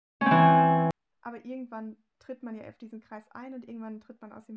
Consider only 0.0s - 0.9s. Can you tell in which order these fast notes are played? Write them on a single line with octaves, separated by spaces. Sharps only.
C#4 C4 E3